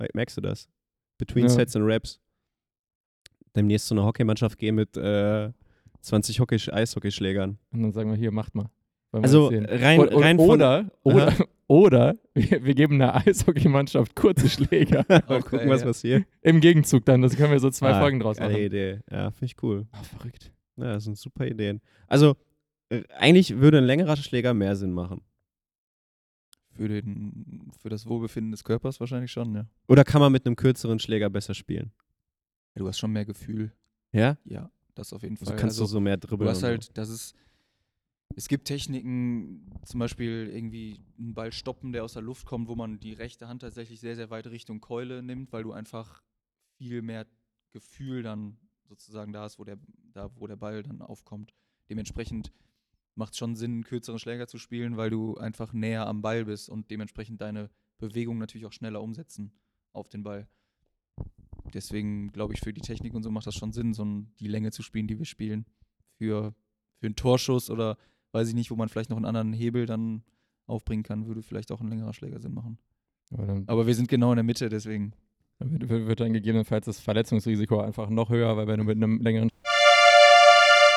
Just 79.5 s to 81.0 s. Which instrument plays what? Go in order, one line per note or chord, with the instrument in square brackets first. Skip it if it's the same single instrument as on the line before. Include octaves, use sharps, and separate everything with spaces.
[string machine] D5 F5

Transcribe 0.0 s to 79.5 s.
Merkst du das? Between Ja. Sets and Raps. Demnächst zu einer Hockeymannschaft gehen mit äh, 20 Hockey Eishockeyschlägern. Und dann sagen wir, hier, macht mal. Also rein, oder, rein von, oder, oder, oder wir, wir geben einer Eishockeymannschaft kurze Schläger. Mal Auch gucken, was ja. passiert. Im Gegenzug dann. Das können wir so zwei Ah, Folgen draus machen. Idee. Ja, finde ich cool. Ah, verrückt. Ja, das sind super Ideen. Also, äh, eigentlich würde ein längerer Schläger mehr Sinn machen. Für, den, für das Wohlbefinden des Körpers wahrscheinlich schon, ja. Oder kann man mit einem kürzeren Schläger besser spielen? ja du hast schon mehr Gefühl. Ja? Ja, das auf jeden Also Fall. kannst also, du so mehr du dribbeln. hast und halt, das ist, es gibt Techniken, zum Beispiel irgendwie einen Ball stoppen, der aus der Luft kommt, wo man die rechte Hand tatsächlich sehr, sehr weit Richtung Keule nimmt, weil du einfach viel mehr Gefühl dann sozusagen da hast, wo der, da, wo der Ball dann aufkommt. Dementsprechend macht es schon Sinn, einen kürzeren Schläger zu spielen, weil du einfach näher am Ball bist und dementsprechend deine Bewegung natürlich auch schneller umsetzen auf den Ball. Deswegen glaube ich, für die Technik und so macht das schon Sinn, so die Länge zu spielen, die wir spielen. Für, für einen Torschuss oder weiß ich nicht, wo man vielleicht noch einen anderen Hebel dann aufbringen kann, würde vielleicht auch ein längerer Schläger Sinn machen. Aber dann Aber wir sind genau in der Mitte, deswegen. wird, wird dann gegebenenfalls das Verletzungsrisiko einfach noch höher, weil wenn du mit einem längeren